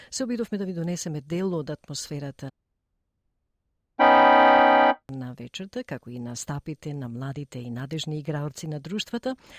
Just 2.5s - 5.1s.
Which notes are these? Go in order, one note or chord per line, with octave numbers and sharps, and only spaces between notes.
B3 C#4 D#4 G5 B5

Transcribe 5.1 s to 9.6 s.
на вечерта, како и на стапите на младите и надежни играорци на друштвата,